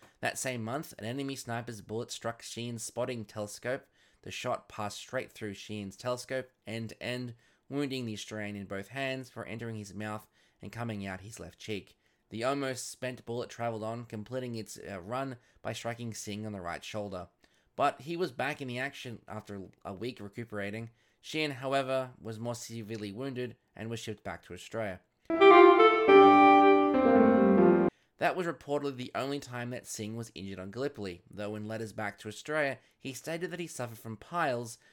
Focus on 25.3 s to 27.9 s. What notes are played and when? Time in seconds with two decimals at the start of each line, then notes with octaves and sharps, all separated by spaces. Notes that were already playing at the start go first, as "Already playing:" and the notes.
Already playing: E4
25.41 G4
25.51 F4
25.79 A4
26.08 D4 G4
26.94 C4
27.05 A#3
27.15 A3
27.37 G3
27.58 F3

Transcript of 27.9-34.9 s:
That was reportedly the only time that Sing was injured on Gallipoli, though in letters back to Australia, he stated that he suffered from piles